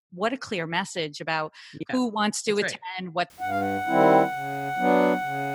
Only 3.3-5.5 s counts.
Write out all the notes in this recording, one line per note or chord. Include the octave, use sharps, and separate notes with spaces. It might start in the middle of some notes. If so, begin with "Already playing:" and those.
G2 F#5
F5
F#5
D#3 G3 C4 E4
C#3
F#3 B3 D4
C#3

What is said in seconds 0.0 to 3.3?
what a clear message about yeah, who wants to attend, right. what